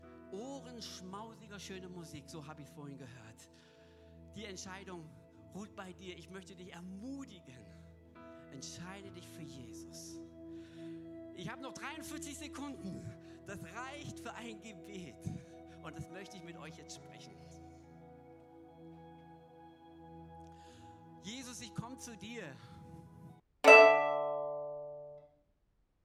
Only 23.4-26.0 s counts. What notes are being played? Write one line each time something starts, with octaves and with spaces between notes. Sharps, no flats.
D3 E5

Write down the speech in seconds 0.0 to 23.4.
ohrenschmausiger, schöner Musik. So habe ich vorhin gehört. Die Entscheidung ruht bei dir. Ich möchte dich ermutigen Entscheide dich für Jesus. Ich habe noch 43 Sekunden. Das reicht für ein Gebet. Und das möchte ich mit euch jetzt sprechen. Jesus, ich komme zu dir.